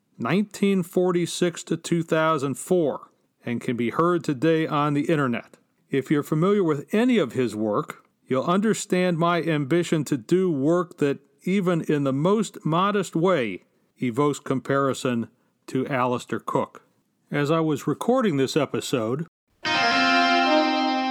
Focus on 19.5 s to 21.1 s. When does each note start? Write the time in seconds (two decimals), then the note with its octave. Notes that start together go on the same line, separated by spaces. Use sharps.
19.66 D#4 F4
19.75 C4
19.83 A#3
19.91 C4
20.47 D#4